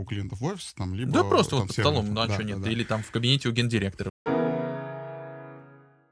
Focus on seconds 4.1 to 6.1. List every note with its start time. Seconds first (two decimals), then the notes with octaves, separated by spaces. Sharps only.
4.26 C#3 E3 B3 A#4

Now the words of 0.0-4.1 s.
клиентов в офисе, там, либо... Да, просто там, вот под столом, да, да, что нет. Да. Или там в кабинете у гендиректора,